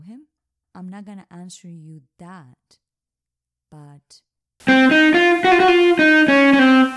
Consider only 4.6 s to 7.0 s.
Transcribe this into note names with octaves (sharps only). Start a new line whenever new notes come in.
C4
D#4
F4
F#4
F4
F#4
F4
D#4
C#4
C#4
C4